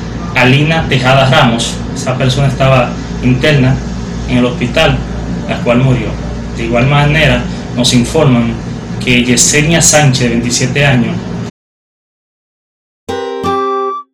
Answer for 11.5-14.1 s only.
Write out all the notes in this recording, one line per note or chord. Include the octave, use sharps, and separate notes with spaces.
C4 G4 A#4 B4
C4 G4 D6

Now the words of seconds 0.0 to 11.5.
Alina Tejada Ramos, esa persona estaba interna en el hospital, la cual murió. De igual manera, nos informan que Yesenia Sánchez, de 27 años,